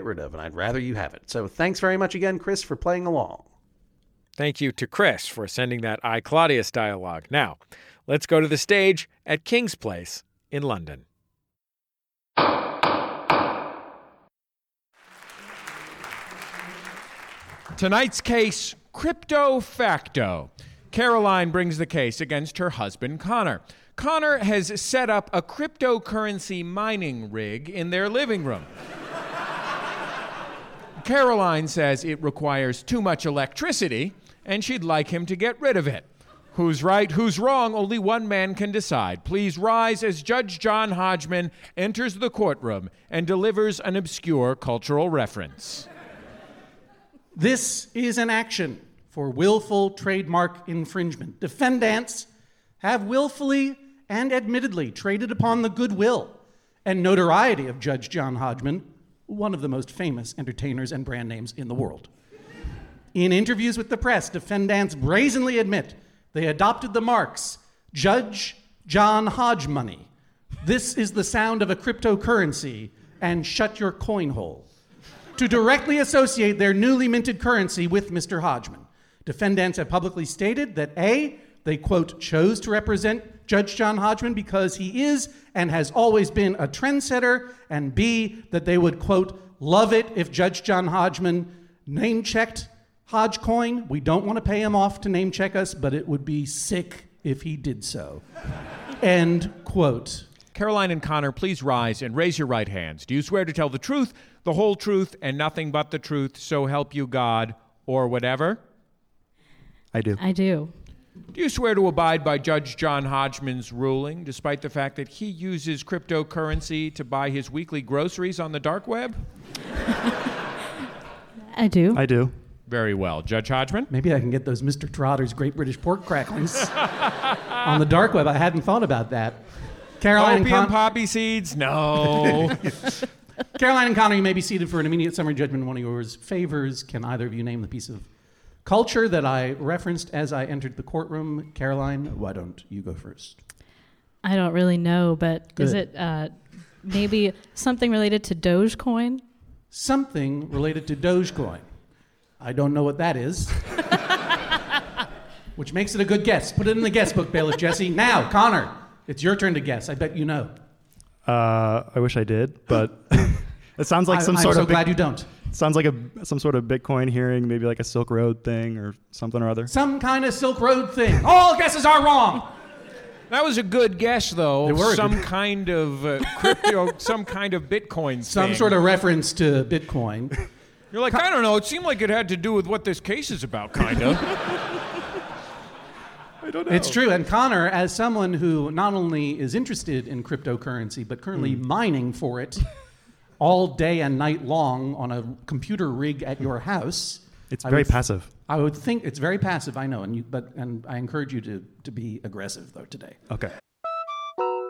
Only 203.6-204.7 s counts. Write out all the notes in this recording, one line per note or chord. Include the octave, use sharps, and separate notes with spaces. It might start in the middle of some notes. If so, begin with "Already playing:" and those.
E5 E6
D6
F#4 B4 A#5 E6